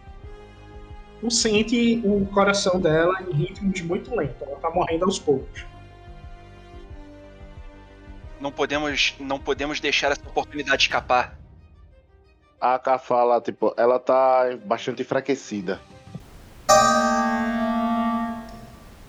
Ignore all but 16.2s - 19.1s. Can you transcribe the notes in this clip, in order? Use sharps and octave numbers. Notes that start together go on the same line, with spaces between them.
A3 A#3 D#5 G5 D6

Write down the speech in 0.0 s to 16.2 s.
tu sente o coração dela em ritmos muito lentos. Ela tá morrendo aos poucos. Não podemos, não podemos deixar essa oportunidade escapar. A AK fala, tipo, ela tá bastante enfraquecida.